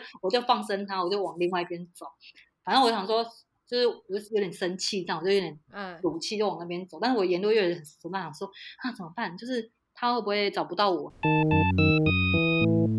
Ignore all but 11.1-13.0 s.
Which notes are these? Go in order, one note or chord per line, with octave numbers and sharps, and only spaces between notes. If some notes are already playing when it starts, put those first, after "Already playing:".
D#3 A5
F#2 A5
D#3 E6
F#2 D#6
E3
A2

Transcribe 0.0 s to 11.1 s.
我就放生她，我就往另外一边走，反正我想说。就是我有点生气，这样我就有点嗯赌气，就往那边走。但是我沿路又很怎么想说啊怎么办？就是他会不会找不到我？